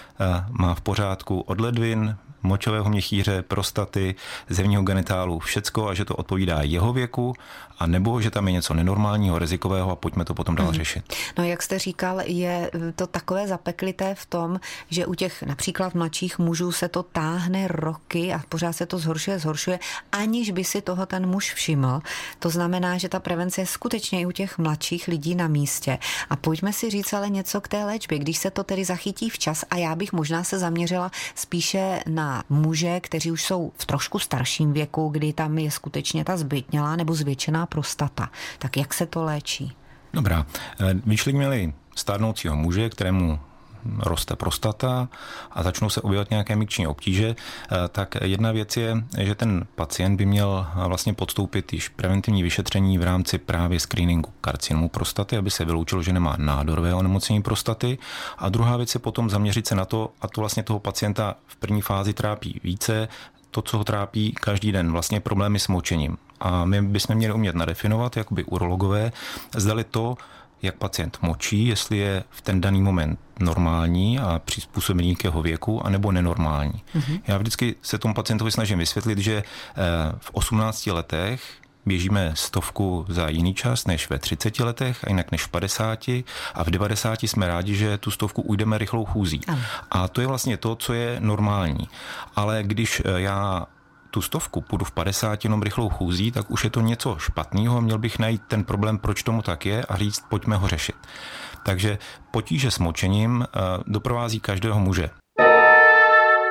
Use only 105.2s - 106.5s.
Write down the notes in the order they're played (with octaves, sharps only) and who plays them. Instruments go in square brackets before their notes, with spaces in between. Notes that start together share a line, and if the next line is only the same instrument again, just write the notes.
[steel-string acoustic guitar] F#4 A#4 D#5 [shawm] A4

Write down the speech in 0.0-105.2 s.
eh, má v pořádku od ledvin, močového měchýře, prostaty, zemního genitálu, všecko a že to odpovídá jeho věku a nebo, že tam je něco nenormálního, rizikového a pojďme to potom dál mm. řešit. No jak jste říkal, je to takové zapeklité v tom, že u těch například mladších mužů se to táhne roky a pořád se to zhoršuje, zhoršuje, aniž by si toho ten muž všiml. To znamená, že ta prevence je skutečně i u těch mladších lidí na místě. A pojďme si říct ale něco k té léčbě, když se to tedy zachytí včas a já bych možná se zaměřila spíše na muže, kteří už jsou v trošku starším věku, kdy tam je skutečně ta zbytnělá nebo zvětšená prostata. Tak jak se to léčí? Dobrá. Eh, Vyšli měli stárnoucího muže, kterému roste prostata a začnou se objevovat nějaké mikční obtíže, eh, tak jedna věc je, že ten pacient by měl vlastně podstoupit již preventivní vyšetření v rámci právě screeningu karcinomu prostaty, aby se vyloučilo, že nemá nádorové onemocnění prostaty. A druhá věc je potom zaměřit se na to, a to vlastně toho pacienta v první fázi trápí více, to, co ho trápí každý den, vlastně problémy s močením. A my bychom měli umět nadefinovat, jakoby urologové, zdali to, jak pacient močí, jestli je v ten daný moment normální a přizpůsobený k jeho věku, anebo nenormální. Mm-hmm. Já vždycky se tomu pacientovi snažím vysvětlit, že eh, v 18 letech běžíme stovku za jiný čas než ve 30 letech a jinak než v 50 a v 90 jsme rádi, že tu stovku ujdeme rychlou chůzí. A to je vlastně to, co je normální. Ale když eh, já tu stovku půjdu v 50 jenom rychlou chůzí, tak už je to něco špatného. Měl bych najít ten problém, proč tomu tak je a říct, pojďme ho řešit. Takže potíže s močením eh, doprovází každého muže.